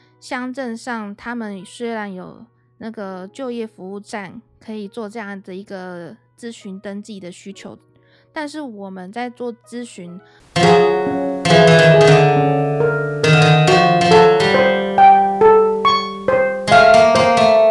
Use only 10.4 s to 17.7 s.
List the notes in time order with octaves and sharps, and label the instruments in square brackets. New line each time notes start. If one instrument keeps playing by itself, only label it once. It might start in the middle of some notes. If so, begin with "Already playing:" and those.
[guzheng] F3
[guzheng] F#3 [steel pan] G#4
[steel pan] C#4
[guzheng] F3
[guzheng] E3 [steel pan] G#4
[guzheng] E3
D#3
[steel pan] G#4
[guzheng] D#3
D3
[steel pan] C#4
A#4
[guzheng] D#3 [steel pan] A#4
[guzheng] D3
D#3
[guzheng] F3 [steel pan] F#4
[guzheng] F3
[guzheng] F#3 [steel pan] A4
[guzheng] G3
[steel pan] C5
G5
A4
C#6
C5
[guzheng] G#3 A3 [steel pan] F5
[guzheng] A#3
[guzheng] A#3 [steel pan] C5
[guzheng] A3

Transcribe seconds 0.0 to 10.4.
乡镇上，他们虽然有那个就业服务站可以做这样的一个咨询登记的需求，但是我们在做咨询。